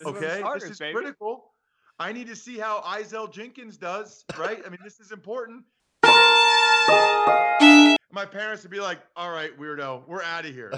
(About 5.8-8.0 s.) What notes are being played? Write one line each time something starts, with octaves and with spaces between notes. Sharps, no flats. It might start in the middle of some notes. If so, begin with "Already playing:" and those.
A#4 A5 C6
G#4 D#5
D#5 F5
D4 E5